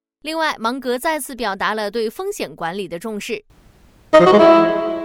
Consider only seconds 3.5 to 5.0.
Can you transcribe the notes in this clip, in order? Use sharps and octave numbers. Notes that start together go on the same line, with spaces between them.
D#4
F3
F#4
G#3
E4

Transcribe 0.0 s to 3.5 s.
另外，芒格再次表达了对风险管理的重视。